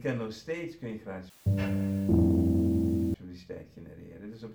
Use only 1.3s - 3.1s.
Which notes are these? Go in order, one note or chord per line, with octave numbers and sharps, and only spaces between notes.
G2
F2 A2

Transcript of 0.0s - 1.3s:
kan nog steeds kun je gratis